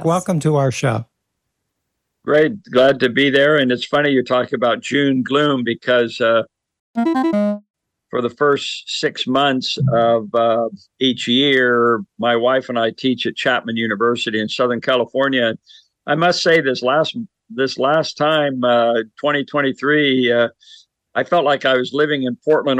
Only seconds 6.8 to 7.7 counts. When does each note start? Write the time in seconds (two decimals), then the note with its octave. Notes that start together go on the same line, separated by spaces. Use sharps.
6.97 A#3
7.06 E4
7.15 C4
7.24 E4
7.32 G#3